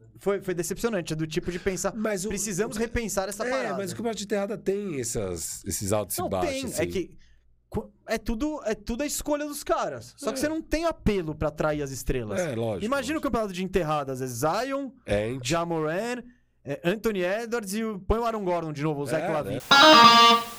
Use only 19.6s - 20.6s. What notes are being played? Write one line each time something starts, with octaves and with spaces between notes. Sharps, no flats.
C#4
D#4
A#3
A#3